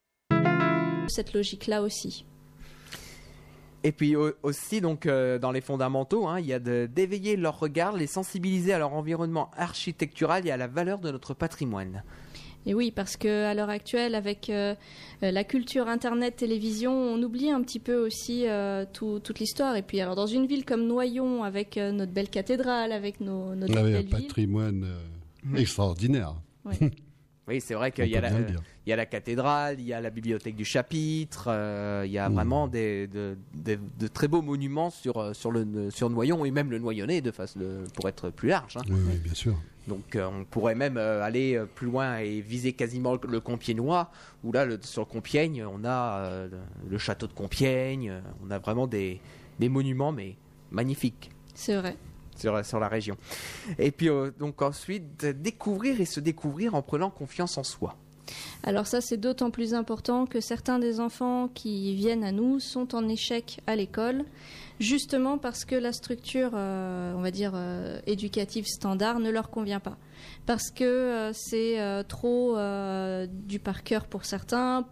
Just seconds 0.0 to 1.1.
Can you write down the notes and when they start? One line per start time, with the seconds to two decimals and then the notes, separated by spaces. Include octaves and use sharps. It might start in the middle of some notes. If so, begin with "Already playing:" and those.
0.31 C#3 E3 G#3 E4
0.45 F4
0.60 E4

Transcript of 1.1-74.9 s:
cette logique-là aussi. Et puis aussi, donc, euh, dans les fondamentaux, hein, il y a d'éveiller leur regard, les sensibiliser à leur environnement architectural et à la valeur de notre patrimoine. Et oui, parce que à l'heure actuelle, avec euh, euh, la culture Internet, télévision, on oublie un petit peu aussi euh, toute l'histoire. Et puis, alors dans une ville comme Noyon, avec notre belle cathédrale, avec nos, notre ah un patrimoine extraordinaire. Oui, c'est vrai qu'il y, a la, il y a la cathédrale, il y a la bibliothèque du chapitre, euh, il y a mmh. vraiment des, de, de, très beaux monuments sur, euh, sur, le, sur Noyon et même le Noyonnais de face pour être plus large. Hein. Oui, bien sûr. Donc euh, on pourrait même aller plus loin et viser quasiment le, Compiègnois, où là, sur le Compiègne, on a le château de Compiègne, on a vraiment des, des monuments, mais magnifiques. C'est vrai sur, la région. Et puis euh, donc ensuite découvrir et se découvrir en prenant confiance en soi. Alors ça, c'est d'autant plus important que certains des enfants qui viennent à nous sont en échec à l'école, justement parce que la structure, euh, on va dire, euh, éducative standard ne leur convient pas. Parce que euh, c'est trop du par cœur pour certains,